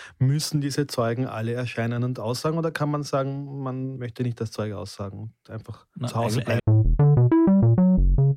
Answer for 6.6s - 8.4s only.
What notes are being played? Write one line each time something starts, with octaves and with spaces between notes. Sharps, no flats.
A2
E1
D3
B2
E4
G3
A#2
F#3
F#1
C#3